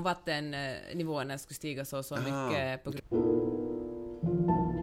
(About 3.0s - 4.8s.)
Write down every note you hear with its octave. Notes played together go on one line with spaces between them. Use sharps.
A#2 B3 D#4 E4 A4 A#4
F1 F4
B1 E3 A5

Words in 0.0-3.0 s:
vattennivåerna skulle stiga så så Ah, mycket på okej.